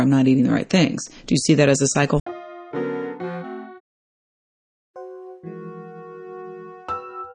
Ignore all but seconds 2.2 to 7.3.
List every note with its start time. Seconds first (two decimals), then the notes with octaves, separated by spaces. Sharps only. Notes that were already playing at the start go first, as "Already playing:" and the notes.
2.26 F4 D#5
2.73 D3 F#3 B3 C#4 A#4
3.20 F3 F#4
3.42 A3 C4
4.96 F#4 C5 F#5
5.43 E3 F3 G#3 F#4 A#4
6.88 B4 G5 E6 F6